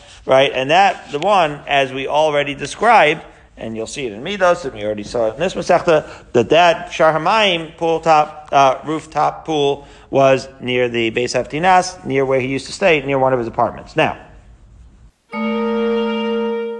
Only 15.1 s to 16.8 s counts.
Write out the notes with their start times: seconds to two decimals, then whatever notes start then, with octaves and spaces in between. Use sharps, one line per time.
15.32 A3 A#4 D5 D#6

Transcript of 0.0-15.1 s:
right, and that, the one, as we already described, and you'll see it in Midos, and we already saw it in this Masechta, that that Shar Hamayim pool top, uh, rooftop pool was near the base Haftinas, near where he used to stay, near one of his apartments. Now,